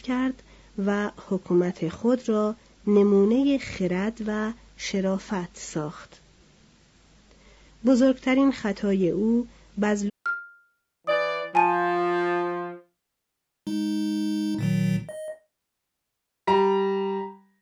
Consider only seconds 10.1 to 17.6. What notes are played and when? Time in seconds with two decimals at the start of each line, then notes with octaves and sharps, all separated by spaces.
10.26 F6
11.07 E3 D5 D#6
11.55 F3 G#5 A5 D#7
13.67 G#3 D#4
14.59 A#2 D#3 F#3
15.09 D#5
16.47 G3 A#5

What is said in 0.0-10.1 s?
کرد و حکومت خود را نمونه خرد و شرافت ساخت. بزرگترین خطای او بزل